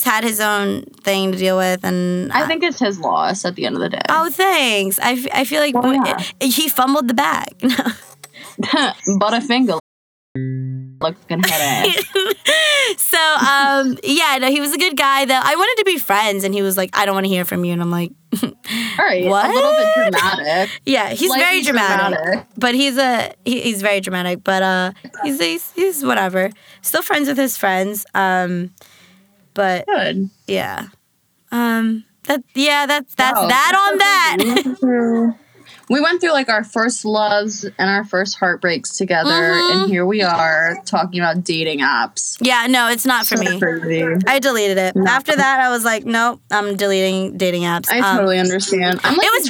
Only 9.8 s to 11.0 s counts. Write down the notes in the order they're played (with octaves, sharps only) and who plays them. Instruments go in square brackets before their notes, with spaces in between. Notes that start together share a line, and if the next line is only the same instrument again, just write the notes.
[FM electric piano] C3